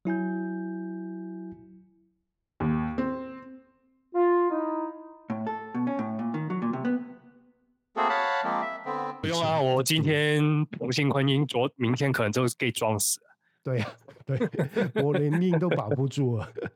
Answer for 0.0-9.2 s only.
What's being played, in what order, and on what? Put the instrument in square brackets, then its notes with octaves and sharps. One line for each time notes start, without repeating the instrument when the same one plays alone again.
[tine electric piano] F#3 E4 G#5 G6
[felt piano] D#2
C4
[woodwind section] F4
D#4 E4
[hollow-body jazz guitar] A2
A4
B2
C#4
A2
A#2
D#3
F#3
A#2
C3
B3
[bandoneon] A3 A#3 C4 F#4 G#4 A4
C#5 F5 F#5 A5 B5
F3 G#3 A#3 C4
E5
D3 B3 C4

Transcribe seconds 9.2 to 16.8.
没有用啊！我今天同性婚姻，昨明天可能就给撞死了。对啊，对，我连命都保不住了，